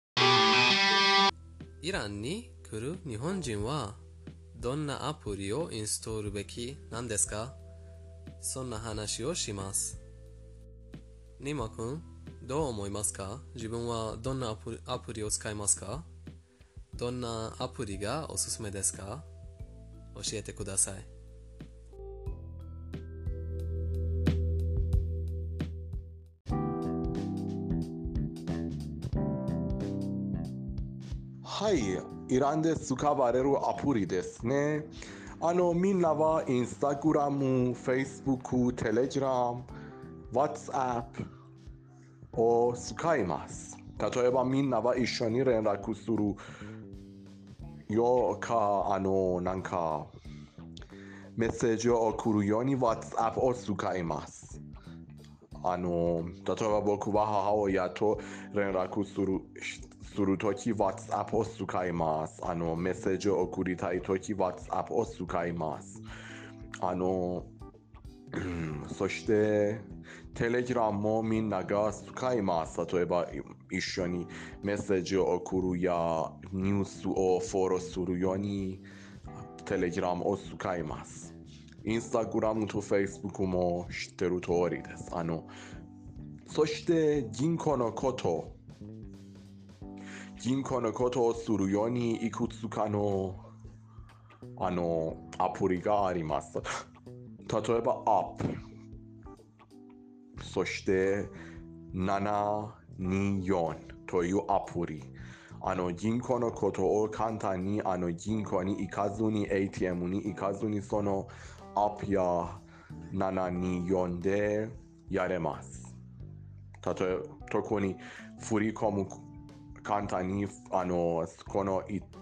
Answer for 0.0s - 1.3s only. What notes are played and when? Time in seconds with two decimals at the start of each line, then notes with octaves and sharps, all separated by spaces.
0.17 B2 G4
0.36 A2
0.53 B2
0.70 G3
0.88 G4